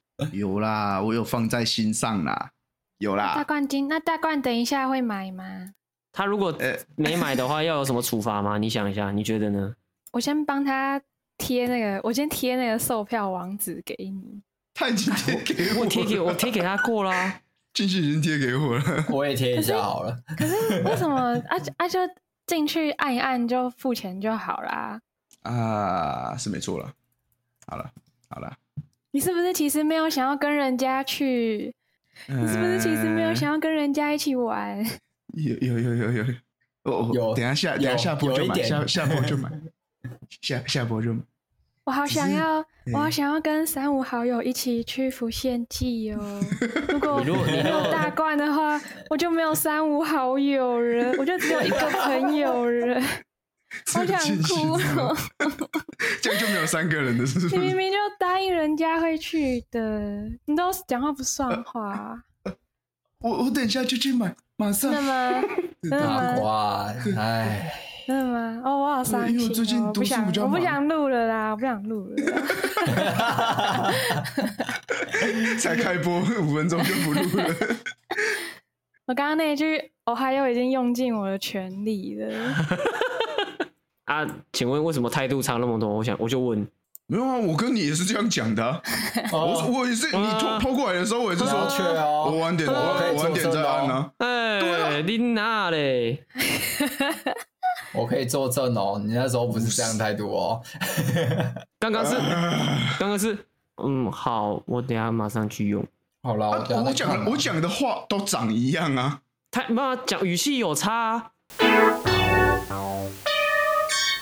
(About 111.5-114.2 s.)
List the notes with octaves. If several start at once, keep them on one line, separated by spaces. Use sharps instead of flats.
A3 B3 E4 G#4 A4 B4
A#1 G2 F#4 A5
G2
D5 D#5
C#6 G6 A6 A#6 C#7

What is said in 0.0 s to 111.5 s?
有啦，我有放在心上啦，有啦。大冠军，那大冠等一下会买吗？他如果没买的话， 要有什么处罚吗？你想一下，你觉得呢？我先帮他贴那个，我先贴那个售票网址给你。他已经贴给我，我贴给我贴给他过啦。进去已经贴给我了，我也贴一下好了。可是，为什么？啊啊就。进去按一按就付钱就好啦。啊，是没错了。好了，好了。你是不是其实没有想要跟人家去？呃、你是不是其实没有想要跟人家一起玩？有有有有有哦，有。等下下等下下播就买，下下播就买，下下播就。我好想要，我好想要跟三五好友一起去浮现祭哦。如果没有大罐的话，我就没有三五好友了，我就只有一个朋友了。好想哭哦！这样就没有三个人的是不是？你明明就答应人家会去的，你都讲话不算话。我我等一下就去买，马上。真的吗？真的吗？哎。真的吗？哦，我好伤心，哦，我不想，我不想录了啦，我不想录了。才开播五分钟就不录了。我刚刚那一句“哦嗨哟”已经用尽我的全力了。啊，请问为什么态度差那么多？我想，我就问。没有啊，我跟你也是这样讲的，啊。我我也是，你拖拖过来的时候，我也是说，我晚点，我晚点再按呢。哎，对，你哪嘞？我可以作证哦，你那时候不是这样态度哦。刚刚是，刚刚是，嗯，好，我等下马上去用。好了，我讲我讲的话都长一样啊。他妈讲语气有差，